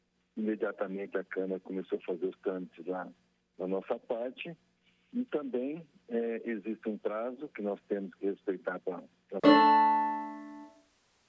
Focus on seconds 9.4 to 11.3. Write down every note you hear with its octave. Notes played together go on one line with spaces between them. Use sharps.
A3 D4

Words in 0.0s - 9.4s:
imediatamente a Câmara começou a fazer os trâmites lá da nossa parte, e também é, existe um prazo que nós temos que respeitar para